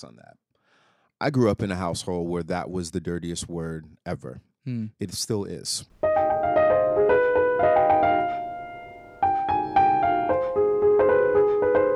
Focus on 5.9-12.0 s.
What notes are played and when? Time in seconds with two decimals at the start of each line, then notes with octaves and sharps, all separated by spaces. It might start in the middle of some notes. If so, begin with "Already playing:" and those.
6.03 D#5
6.16 G5
6.30 G5
6.43 F5
6.56 D#5
6.70 C5
6.96 G#4
7.09 B4
7.36 B4
7.59 F5
7.63 D#5
7.76 G5
7.90 G5
8.03 F5
9.23 G5
9.49 G#5
9.76 G5
10.03 F5
10.29 C5
10.56 G#4
10.82 G#4
10.99 C5
11.09 B4
11.35 G#4
11.62 B4
11.75 C5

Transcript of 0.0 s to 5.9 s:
on that i grew up in a household where that was the dirtiest word ever mm, it still is